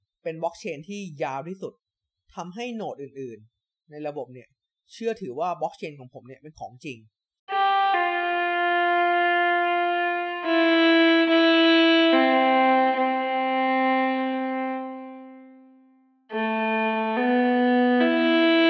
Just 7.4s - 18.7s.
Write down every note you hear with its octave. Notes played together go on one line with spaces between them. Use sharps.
G4
F4
E4
E4
C4
C4
A3
B3
E4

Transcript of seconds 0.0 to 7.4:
เป็นบล็อกเชนที่ยาวที่สุด ทำให้ node อื่น ๆ ในระบบเนี่ย เชื่อถือว่าบล็อกเชนของผมเนี่ยเป็นของจริง